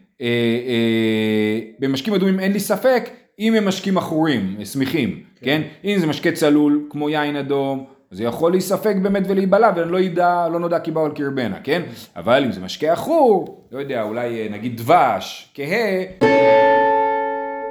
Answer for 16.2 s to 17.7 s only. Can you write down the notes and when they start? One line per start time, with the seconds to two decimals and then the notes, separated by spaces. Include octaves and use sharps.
16.21 C#4 A4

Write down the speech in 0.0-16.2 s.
אה, אה, במשקים אדומים אין לי ספק, אם הם משקים עכורים, שמחים, כן. כן? אם זה משקה צלול, כמו יין אדום, זה יכול להיספק באמת ולהיבלע, ואני לא ידע, לא נודע כי באו על קרבנה, כן? אבל אם זה משקה עכור, לא יודע, אולי אה, נגיד דבש, כהה,